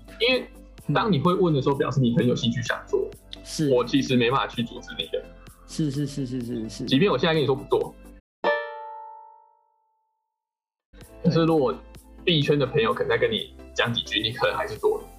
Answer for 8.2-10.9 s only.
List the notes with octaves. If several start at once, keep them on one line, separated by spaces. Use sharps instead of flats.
A4 A#4 D5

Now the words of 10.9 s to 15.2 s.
可是如果币圈的朋友可能在跟你讲几句，你可能还是做了。